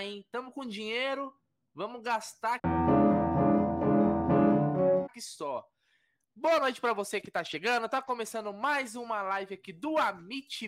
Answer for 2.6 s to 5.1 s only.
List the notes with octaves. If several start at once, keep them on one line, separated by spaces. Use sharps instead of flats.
E2
C#3 E3 G#3 D4
E2
C#3 E3 G#3 D4
E2
C#3 E3 G#3 D4
E2
C#3 E3 G#3 D4
D3
F#3 C#4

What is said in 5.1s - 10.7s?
que só. Boa noite para você que tá chegando. Tá começando mais uma live aqui do Amit